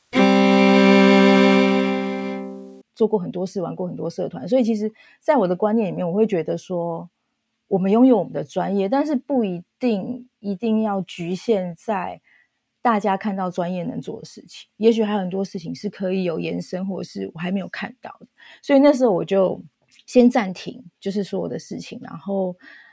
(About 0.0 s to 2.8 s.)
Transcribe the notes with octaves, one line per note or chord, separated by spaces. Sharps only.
G3 C4